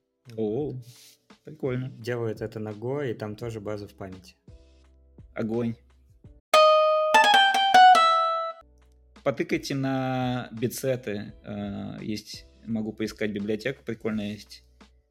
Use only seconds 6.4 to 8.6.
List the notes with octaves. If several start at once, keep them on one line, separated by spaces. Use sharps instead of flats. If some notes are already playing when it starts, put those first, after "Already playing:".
D#5
A5
G#5
G5
G5
F#5
E5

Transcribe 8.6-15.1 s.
потыкайте на битсеты. Э, есть, могу поискать библиотеку, прикольно есть.